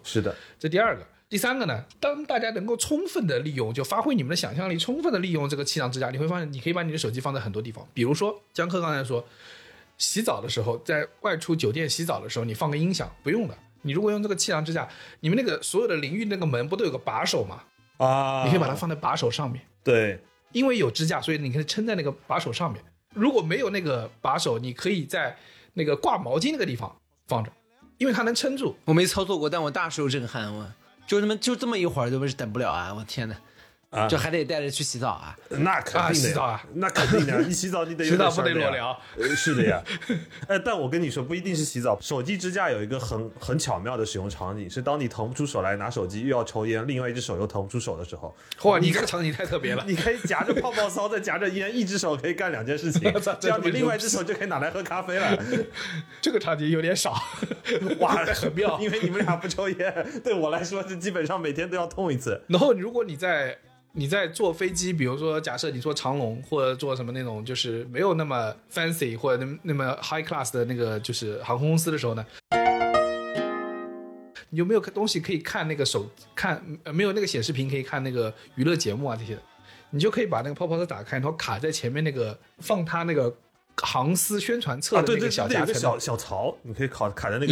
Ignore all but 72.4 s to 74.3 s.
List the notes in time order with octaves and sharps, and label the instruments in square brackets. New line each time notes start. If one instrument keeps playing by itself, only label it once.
[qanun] A#3 F4 A#4 [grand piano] F5
[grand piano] F#5
F5
D#5
[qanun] G#3 C4 F4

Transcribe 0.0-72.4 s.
是的，这第二个，第三个呢？当大家能够充分的利用，就发挥你们的想象力，充分的利用这个气囊支架，你会发现，你可以把你的手机放在很多地方。比如说，江科刚才说，洗澡的时候，在外出酒店洗澡的时候，你放个音响，不用的。你如果用这个气囊支架，你们那个所有的淋浴那个门不都有个把手吗？啊，你可以把它放在把手上面，对，因为有支架，所以你可以撑在那个把手上面。如果没有那个把手，你可以在那个挂毛巾那个地方放着，因为它能撑住。我没操作过，但我大受震撼，我就那么就这么一会儿，都不是等不了啊！我天哪，啊这还得带着去洗澡啊！那肯定的洗澡啊那肯定的呀， 你洗澡你得有洗澡不得裸聊呃是的呀，哎，但我跟你说，不一定是洗澡。手机支架有一个很很巧妙的使用场景，是当你腾不出手来拿手机，又要抽烟，另外一只手又腾不出手的时候，哇，你这个场景太特别了。你可以夹着泡泡骚，再夹着烟，一只手可以干两件事情操， 这样你另外一只手就可以拿来喝咖啡了。这个场景有点少，哇，很妙。因为你们俩不抽烟，对我来说是基本上每天都要痛一次。然后如果你在 你在坐飞机，比如说假设你坐长龙或者坐什么那种就是没有那么 fancy 或者那么那么 high class 的那个就是航空公司的时候呢，